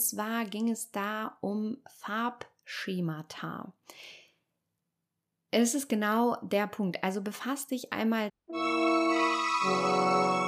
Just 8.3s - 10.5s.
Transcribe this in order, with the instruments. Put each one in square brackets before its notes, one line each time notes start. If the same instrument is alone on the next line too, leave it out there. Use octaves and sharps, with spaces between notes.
[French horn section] A#2 A#3 E4 [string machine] C#6 E6
[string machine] B5 D#6
[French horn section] E2 C#3 F#3 [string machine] C#6 E6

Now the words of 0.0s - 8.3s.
zwar ging es da um Farbschemata. Es ist genau der Punkt. Also befasst dich einmal